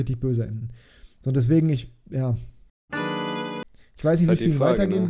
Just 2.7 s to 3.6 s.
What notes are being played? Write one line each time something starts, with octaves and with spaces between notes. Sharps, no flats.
D#3 F#3 A#3 D4 G#4 B4